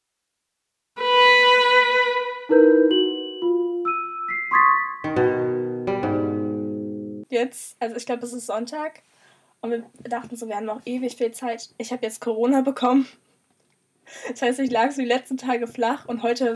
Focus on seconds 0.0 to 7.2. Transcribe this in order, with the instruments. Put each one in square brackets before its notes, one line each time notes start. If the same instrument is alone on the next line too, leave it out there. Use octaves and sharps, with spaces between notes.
[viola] B4
[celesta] D#4 E4 A#4 B4 G6
F#4 F#7
F4
E6 D#7
B6 C7
C6 C#6 D#6 G#6 A6 B6
[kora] D#3
B2
G3
G#2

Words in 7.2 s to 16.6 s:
jetzt, also ich glaube, es ist Sonntag. Und wir dachten so, wir haben noch ewig viel Zeit. Ich habe jetzt Corona bekommen. Das heißt, ich lag so die letzten Tage flach und heute